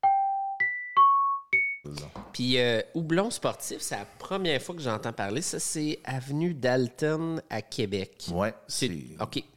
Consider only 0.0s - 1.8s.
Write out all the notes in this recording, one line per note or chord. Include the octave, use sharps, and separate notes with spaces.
G5
B6
C#6
C#7